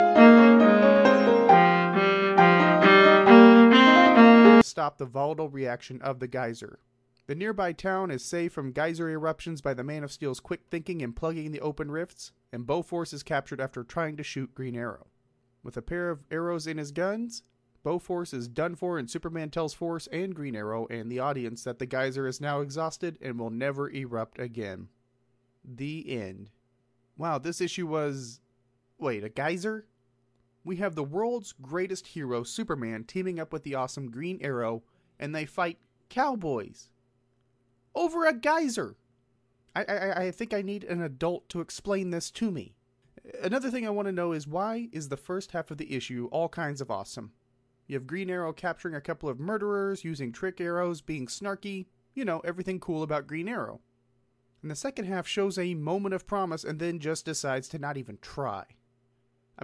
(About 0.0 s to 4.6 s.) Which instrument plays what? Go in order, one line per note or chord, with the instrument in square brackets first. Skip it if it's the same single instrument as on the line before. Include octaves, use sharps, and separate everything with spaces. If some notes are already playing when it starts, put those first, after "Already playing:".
Already playing: [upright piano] G#3 F4 G#4 F5
[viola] A#3 [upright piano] D#4 D#5
[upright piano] C#4 C#5
[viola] G#3 [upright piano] D#4 D#5
[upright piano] C#4 C#5
C#5
C4 C5
A#3 A#4
[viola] F3 [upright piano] G4 G5
[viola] G3
[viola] F3 [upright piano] G4 G5
[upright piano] D#4 D#5
[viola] G3 [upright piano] D#4 D#5
[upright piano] D#4 D#5
[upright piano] G3 G4 [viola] A#3
[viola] C4
[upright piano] D#4
F4
D#4
[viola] A#3 [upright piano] F4
[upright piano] G#3 G#4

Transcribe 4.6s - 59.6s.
stop the volatile reaction of the geyser. The nearby town is saved from geyser eruptions by the Man of Steel's quick thinking in plugging the open rifts, and Bo Force is captured after trying to shoot Green Arrow. With a pair of arrows in his guns, Bo Force is done for, and Superman tells Force and Green Arrow and the audience that the geyser is now exhausted and will never erupt again. The end. Wow, this issue was. Wait, a geyser? We have the world's greatest hero, Superman, teaming up with the awesome Green Arrow, and they fight cowboys. Over a geyser! I, I, I think I need an adult to explain this to me. Another thing I want to know is why is the first half of the issue all kinds of awesome? You have Green Arrow capturing a couple of murderers, using trick arrows, being snarky, you know, everything cool about Green Arrow. And the second half shows a moment of promise and then just decides to not even try. I